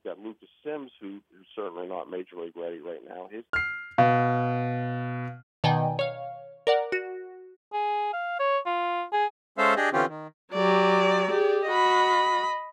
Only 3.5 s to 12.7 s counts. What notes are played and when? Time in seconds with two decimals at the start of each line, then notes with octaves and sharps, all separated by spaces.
3.53 F6 C7
3.98 B2 F5
5.64 B2 D#3 D5 D#5 G5 G#5
5.99 C#5 F5
6.67 A#4 D5 F#5
6.92 F#4
7.73 G#4
8.13 F5
8.39 C#5
8.66 F4
9.13 G#4
9.58 G#3 C#4 A4 C5 E5 F5
9.77 D4 G4 G#4 D#5
9.93 D3 E3 C4 C#4 F4 G4
10.08 D#3
10.53 F#3 G4 D5
11.31 G4 G#4
11.67 F#4 D#5 B5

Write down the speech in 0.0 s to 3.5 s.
got Lucas Sims, who is certainly not major league ready right now. His